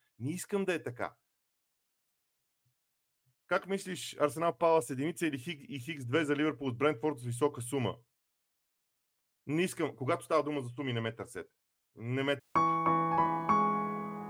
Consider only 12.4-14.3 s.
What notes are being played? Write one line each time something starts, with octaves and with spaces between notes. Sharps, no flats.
E3 C#6
E3 C#6
G#5
E3 B5
G#3 C#6